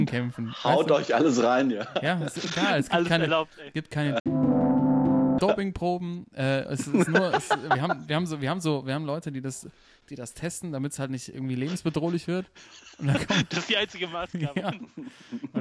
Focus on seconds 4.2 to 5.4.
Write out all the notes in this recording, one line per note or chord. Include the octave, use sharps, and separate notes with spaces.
D3 C4 E4
B3 D4
G3
C4
D3 C4
G3 C4 E4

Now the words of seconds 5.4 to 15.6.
Dopingproben. Äh, es ist nur, es, wir, haben, wir, haben so, wir, haben so, wir haben Leute, die das, die das testen, damit es halt nicht irgendwie lebensbedrohlich wird. Kommen, das ist die einzige Maßgabe. Ja. Und dann